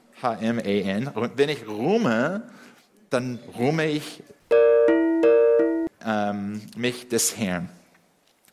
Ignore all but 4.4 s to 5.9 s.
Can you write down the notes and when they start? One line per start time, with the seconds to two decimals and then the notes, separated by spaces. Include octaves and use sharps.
4.51 A#4 D5
4.88 E4
5.23 A#4 D5
5.59 E4